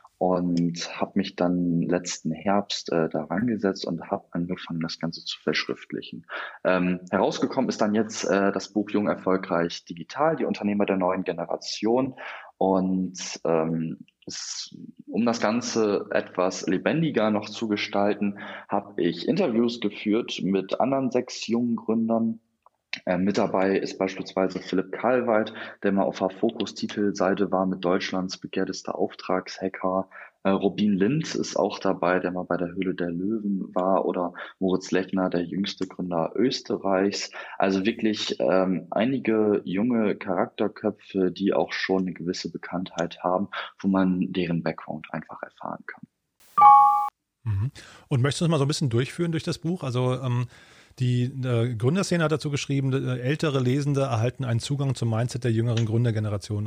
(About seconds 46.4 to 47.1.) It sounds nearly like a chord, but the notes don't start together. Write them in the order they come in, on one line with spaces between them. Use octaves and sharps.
D6 G#5 C#6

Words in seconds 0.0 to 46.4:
und habe mich dann letzten Herbst äh, da rangesetzt und habe angefangen, das Ganze zu verschriftlichen. Ähm, herausgekommen ist dann jetzt äh, das Buch Jung Erfolgreich Digital, die Unternehmer der neuen Generation. Und ähm, es, um das Ganze etwas lebendiger noch zu gestalten, habe ich Interviews geführt mit anderen sechs jungen Gründern mit dabei ist beispielsweise Philipp Karlweit, der mal auf der Fokus-Titelseite war mit Deutschlands begehrtester Auftragshacker. Äh, Robin Lind ist auch dabei, der mal bei der Höhle der Löwen war. Oder Moritz Lechner, der jüngste Gründer Österreichs. Also wirklich ähm, einige junge Charakterköpfe, die auch schon eine gewisse Bekanntheit haben, wo man deren Background einfach erfahren kann.